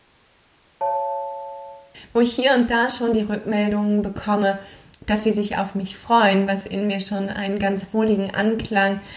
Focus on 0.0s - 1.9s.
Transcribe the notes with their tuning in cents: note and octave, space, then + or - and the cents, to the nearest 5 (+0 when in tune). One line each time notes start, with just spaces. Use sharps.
C#5 +0 F5 -45 A5 +0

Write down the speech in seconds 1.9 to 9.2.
wo ich hier und da schon die Rückmeldungen bekomme, dass sie sich auf mich freuen, was in mir schon einen ganz wohligen Anklang